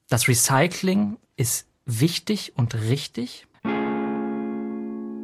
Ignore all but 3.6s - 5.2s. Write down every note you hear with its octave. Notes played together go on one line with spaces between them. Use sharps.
A3 C#4 F4 G#4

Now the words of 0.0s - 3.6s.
Das Recycling ist wichtig und richtig.